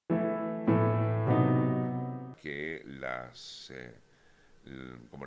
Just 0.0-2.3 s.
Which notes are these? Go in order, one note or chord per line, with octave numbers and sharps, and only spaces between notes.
E3 A3 E4
A2 E3 A3
C3 F#3 B3 D#4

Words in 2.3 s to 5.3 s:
que las, eh, como